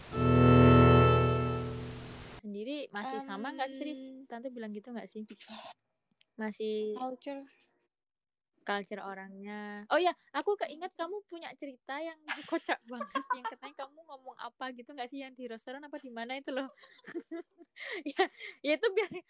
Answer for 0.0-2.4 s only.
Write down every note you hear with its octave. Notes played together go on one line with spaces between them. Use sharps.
E2 B2 A4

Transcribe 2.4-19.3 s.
sendiri masih sama nggak sih? Tante bilang gitu nggak sih? Masih culture culture orangnya. Oh ya, aku keinget kamu punya cerita yang kocak banget yang katanya kamu ngomong apa gitu nggak sih yang di restoran apa di mana itu loh. ya, ya itu biar